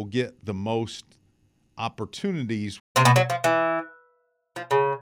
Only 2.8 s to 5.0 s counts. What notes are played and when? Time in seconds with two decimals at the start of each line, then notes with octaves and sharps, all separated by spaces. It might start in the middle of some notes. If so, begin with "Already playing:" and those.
2.96 C3 C4
3.05 B2 B3
3.16 F#3
3.30 F3
3.44 E3
4.56 F3
4.71 C#3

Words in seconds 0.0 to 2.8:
get the most opportunities